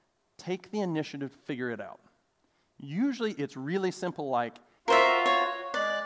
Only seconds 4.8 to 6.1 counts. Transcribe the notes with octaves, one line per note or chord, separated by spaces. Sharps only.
F4 F#4 A#4 C5 E5 F5
C#5
G#3 D5 F#6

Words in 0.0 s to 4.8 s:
take the initiative to figure it out. Usually it's really simple, like,